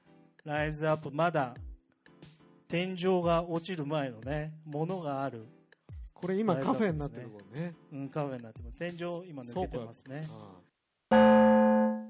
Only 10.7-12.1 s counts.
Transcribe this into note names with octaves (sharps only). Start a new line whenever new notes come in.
A3 C5 F#5 A5 F#6 G#6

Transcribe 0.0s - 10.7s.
ライズアップまだ天井が落ちる前のねものがある、これ今カフェになってるもんね。うん、カフェになってます。天井今抜けてますね。